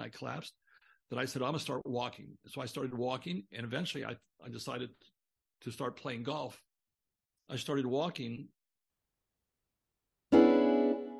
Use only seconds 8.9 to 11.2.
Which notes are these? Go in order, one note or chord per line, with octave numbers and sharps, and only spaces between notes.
B3 C#4 D4 E4 G#4 B4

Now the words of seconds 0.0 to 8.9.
I collapsed that I said, I'm going to start walking. So I started walking and eventually I, I decided to start playing golf. I started walking